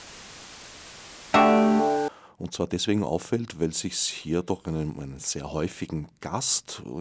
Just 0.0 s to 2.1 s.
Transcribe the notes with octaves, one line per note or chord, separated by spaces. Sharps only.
D3 A3 D4 F#4 G4 E5 G5